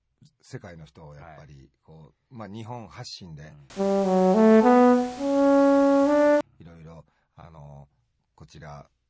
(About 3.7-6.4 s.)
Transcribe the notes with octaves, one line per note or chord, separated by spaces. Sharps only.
G3
F#3
A3
B3
C#4
D4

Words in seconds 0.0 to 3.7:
世界の人をやっぱりこう、まあ、日本発信で